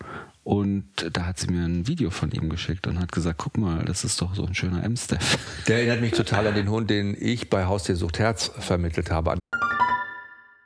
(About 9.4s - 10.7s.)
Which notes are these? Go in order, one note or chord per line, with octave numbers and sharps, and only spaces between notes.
F6
D6
A6
B5
A6